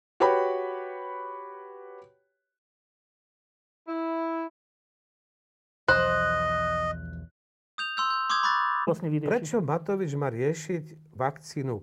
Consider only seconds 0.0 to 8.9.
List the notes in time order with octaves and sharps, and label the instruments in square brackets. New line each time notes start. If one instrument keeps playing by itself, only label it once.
[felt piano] F#4 G4 B4 C#5 G5 B5
[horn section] E4
[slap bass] B1 E2 F3 [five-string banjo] C5 [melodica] D#5 [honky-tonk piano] F#6
[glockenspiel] D#6 G6 F7
C6 E6 G6
G6
C6 D6 D#6 G6 G#6
B5 C#6 D6 F#6 A6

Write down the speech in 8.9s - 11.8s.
vlastne vyrieši? prečo Matovič má riešiť vakcínu,